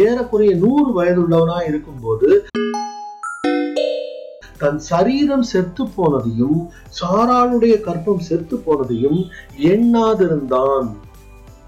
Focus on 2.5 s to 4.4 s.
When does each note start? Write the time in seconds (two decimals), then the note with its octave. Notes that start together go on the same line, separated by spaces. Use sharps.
2.55 A#3 G#4
2.74 G#5
3.23 E6 F6
3.44 D4 F4 B4 F#5
3.76 B4 C5 D5 D#5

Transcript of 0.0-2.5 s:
ஏறக்குறைய நூறு வயதுள்ளவனாய் இருக்கும்போது